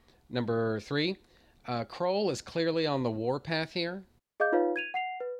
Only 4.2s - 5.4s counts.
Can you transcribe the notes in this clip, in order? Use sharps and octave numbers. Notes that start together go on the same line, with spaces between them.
G#4 D#5 F5 D6 G6
D#4 F4 B4 C#5 F5
G#6 D#7 F7
F#5 C7 F7
B4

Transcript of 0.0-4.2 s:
Number three, uh, Krol is clearly on the warpath here,